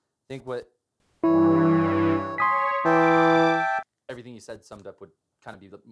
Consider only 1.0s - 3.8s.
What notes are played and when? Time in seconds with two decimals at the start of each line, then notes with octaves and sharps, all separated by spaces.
1.24 G2 E3 E4 C#5
2.38 C#5 G#5 C6 D#6 B6
2.85 E3 E5 G5 A5 D6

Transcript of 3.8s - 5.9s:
everything you said summed up would kind of be